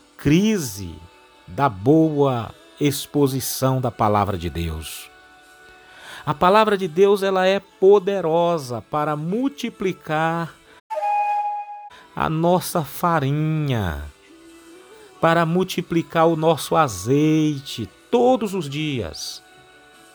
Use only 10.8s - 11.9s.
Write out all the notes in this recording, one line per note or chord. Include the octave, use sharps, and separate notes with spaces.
A5
D#5
G#5